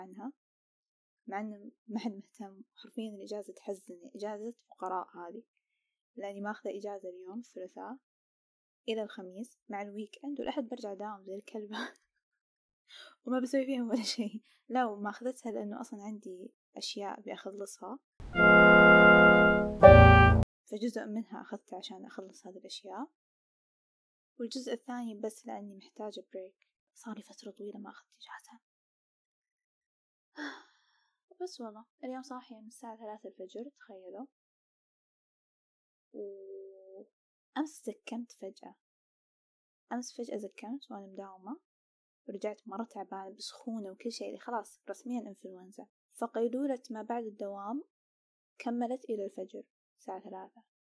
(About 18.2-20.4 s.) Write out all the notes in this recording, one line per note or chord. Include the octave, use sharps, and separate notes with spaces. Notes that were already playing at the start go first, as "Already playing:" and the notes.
F3 G#3 B3 F5
A1 E2 G4 C#5 D5 G5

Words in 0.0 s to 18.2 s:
عنها. مع إنه ما حد مهتم. حرفيا الإجازة تحزني. إجازة فقراء هذه. لأني ماخذة إجازة اليوم الثلاثاء. إلى الخميس مع ال weekend والأحد برجع داوم زي الكلبة. وما بسوي فيهم ولا شيء. لا وما أخذتها لأنه أصلا عندي أشياء بأخلصها